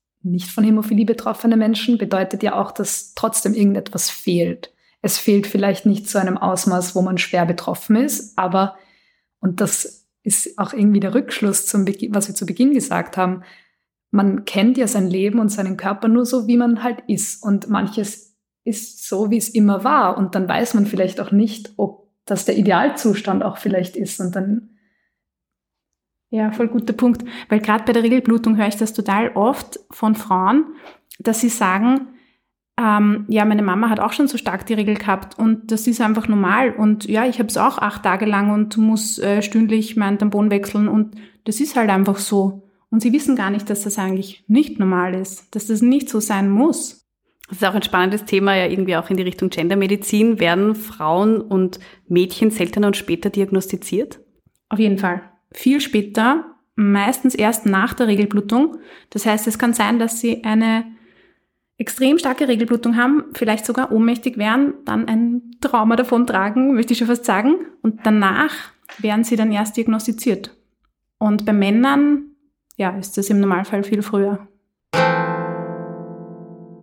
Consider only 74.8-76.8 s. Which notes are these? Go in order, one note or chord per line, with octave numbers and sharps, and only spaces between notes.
E3 F3 A3 C4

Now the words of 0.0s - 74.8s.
nicht von Hämophilie betroffene Menschen bedeutet ja auch, dass trotzdem irgendetwas fehlt. Es fehlt vielleicht nicht zu einem Ausmaß, wo man schwer betroffen ist, aber, und das ist auch irgendwie der Rückschluss zum Beginn, was wir zu Beginn gesagt haben, man kennt ja sein Leben und seinen Körper nur so, wie man halt ist. Und manches ist so, wie es immer war. Und dann weiß man vielleicht auch nicht, ob das der Idealzustand auch vielleicht ist. Und dann. Ja, voll guter Punkt. Weil gerade bei der Regelblutung höre ich das total oft von Frauen, dass sie sagen, ähm, ja, meine Mama hat auch schon so stark die Regel gehabt und das ist einfach normal. Und ja, ich habe es auch acht Tage lang und muss äh, stündlich meinen Tampon wechseln und das ist halt einfach so. Und sie wissen gar nicht, dass das eigentlich nicht normal ist, dass das nicht so sein muss. Das ist auch ein spannendes Thema, ja irgendwie auch in die Richtung Gendermedizin. Werden Frauen und Mädchen seltener und später diagnostiziert? Auf jeden Fall. Viel später, meistens erst nach der Regelblutung. Das heißt, es kann sein, dass sie eine extrem starke Regelblutung haben, vielleicht sogar ohnmächtig werden, dann ein Trauma davon tragen, möchte ich schon fast sagen. Und danach werden sie dann erst diagnostiziert. Und bei Männern, ja, ist das im Normalfall viel früher